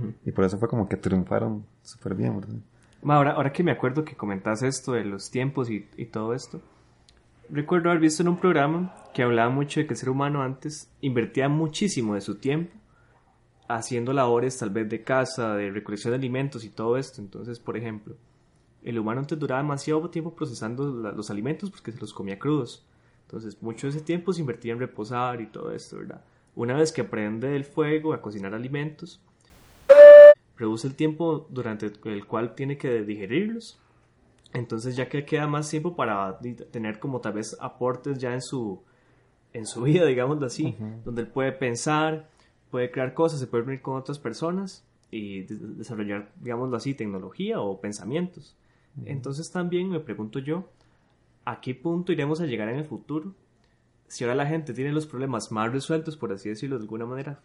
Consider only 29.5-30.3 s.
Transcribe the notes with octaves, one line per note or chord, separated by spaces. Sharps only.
C#5
D5